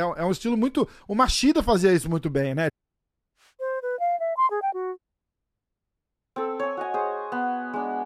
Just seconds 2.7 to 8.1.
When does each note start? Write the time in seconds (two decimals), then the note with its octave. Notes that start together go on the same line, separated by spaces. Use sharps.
3.60 C5
3.82 B4
4.00 F5
4.20 E5
4.37 C6
4.50 G#4
4.62 G5
4.74 F#4
6.36 C4 A4
6.59 C#5 G#5
6.77 F#4 D#5 G#5
6.94 G#4 C5
7.32 B3
7.73 G#3 D4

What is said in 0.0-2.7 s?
É, é, um estilo muito. O Machida fazia isso muito bem, né?